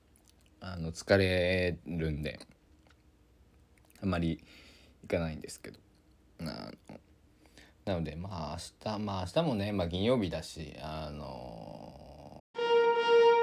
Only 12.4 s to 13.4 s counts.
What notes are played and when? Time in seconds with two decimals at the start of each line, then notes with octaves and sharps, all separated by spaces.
12.56 A#4
12.96 A#4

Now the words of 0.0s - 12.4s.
あの疲れるんであまり行かないんですけど。あのなのでまあ明日まあ明日もね、まあ、金曜日だしあの